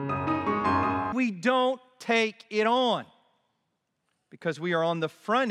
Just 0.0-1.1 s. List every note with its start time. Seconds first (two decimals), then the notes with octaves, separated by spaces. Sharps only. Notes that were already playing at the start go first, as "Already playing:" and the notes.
Already playing: C#3
0.09 F#2 D#6
0.27 D#4 D#6
0.46 G#3 C#6
0.64 F#2 C6
0.83 F#2 D#6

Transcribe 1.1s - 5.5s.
we don't take it on because we are on the front